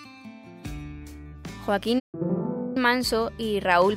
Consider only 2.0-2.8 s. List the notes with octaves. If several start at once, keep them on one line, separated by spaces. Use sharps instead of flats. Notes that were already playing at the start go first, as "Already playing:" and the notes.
E3
F3
G3
A3
B3